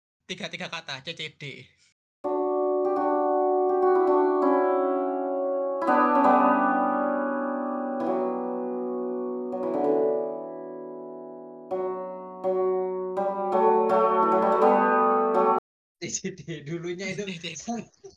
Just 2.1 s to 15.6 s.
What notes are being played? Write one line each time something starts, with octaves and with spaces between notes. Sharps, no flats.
D4 F#4
G4
D4 F#4
G4
F#4
E4
D4 F#4
C#4 E4
E4
B3 D4
C#4
G3 B3
E3
F#3
F#3
E3
D3
E3
F#3
F#3
G3
F#3 A3
F#3 A3
E3
F#3
G3
A3
G3 B3
F#3 A3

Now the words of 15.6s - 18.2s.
CCD dulunya itu